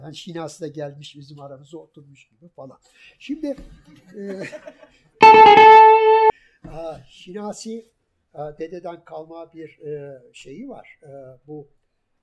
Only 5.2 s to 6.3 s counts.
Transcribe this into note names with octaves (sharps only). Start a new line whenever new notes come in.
A4
A4
G#4
A4